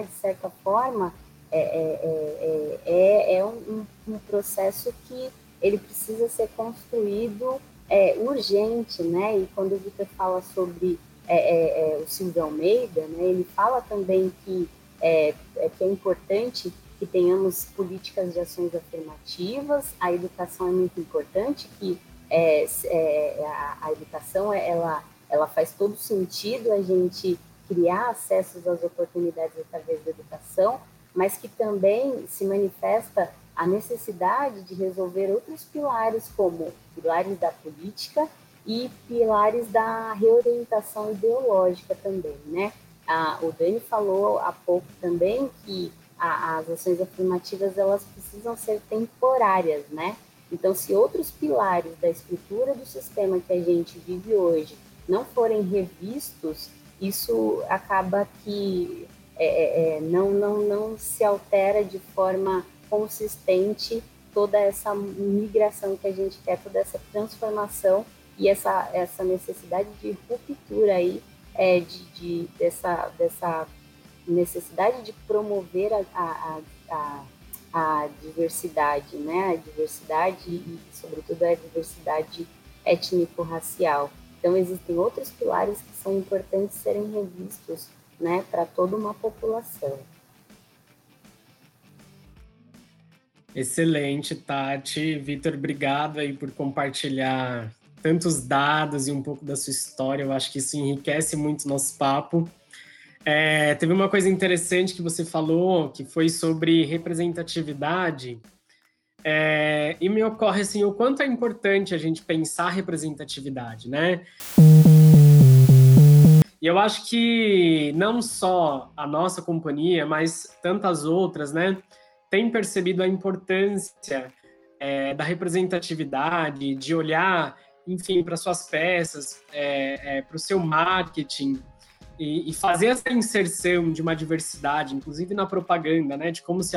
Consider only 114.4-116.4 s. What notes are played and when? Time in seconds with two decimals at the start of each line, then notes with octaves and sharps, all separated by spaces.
114.58 D#3
114.85 D#3
115.14 D3
115.41 C3
115.69 C3
115.97 D3
116.25 D#3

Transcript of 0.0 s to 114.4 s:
De certa forma, é, é, é, é, é um, um, processo que ele precisa ser construído é, urgente, né? E quando o Vitor fala sobre é, é, o Silvio Almeida, né? Ele fala também que é, que é importante que tenhamos políticas de ações afirmativas, a educação é muito importante, que é, é, a, a, educação ela, ela faz todo sentido a gente criar acessos às oportunidades através da educação, mas que também se manifesta a necessidade de resolver outros pilares, como pilares da política e pilares da reorientação ideológica também, né? Ah, o Dani falou há pouco também que a, as ações afirmativas elas precisam ser temporárias, né? Então, se outros pilares da estrutura do sistema que a gente vive hoje não forem revistos, isso acaba que é, é, é, não, não, não se altera de forma consistente toda essa migração que a gente quer, toda essa transformação e essa, essa necessidade de ruptura aí é, de, de, dessa, dessa necessidade de promover a, a, a, a diversidade, né? A diversidade e, sobretudo, a diversidade étnico-racial. Então, existem outros pilares que são importantes serem revistos, né, para toda uma população. Excelente, Tati. Vitor, obrigado aí por compartilhar tantos dados e um pouco da sua história. Eu acho que isso enriquece muito nosso papo. É, teve uma coisa interessante que você falou, que foi sobre representatividade. É, e me ocorre assim o quanto é importante a gente pensar representatividade, né?